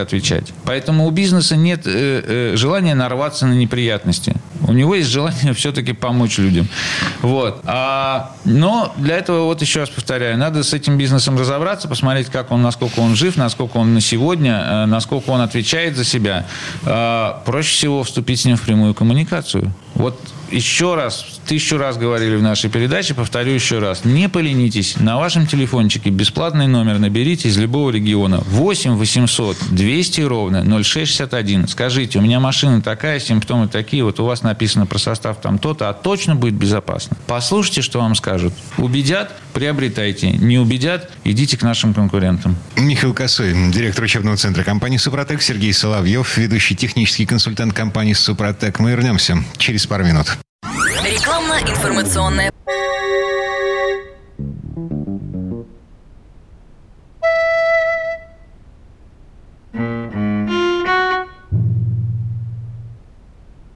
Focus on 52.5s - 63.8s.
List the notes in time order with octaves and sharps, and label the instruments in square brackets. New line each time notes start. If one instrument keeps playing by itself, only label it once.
[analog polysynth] G4 C#5 A#6 B6
[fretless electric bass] C#2
D#1
D1
E3
D2
G2
G1
F#2
A#2
[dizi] E5
[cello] A#2
G#2
F4
F#4
[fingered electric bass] G2 A#2 E3 F3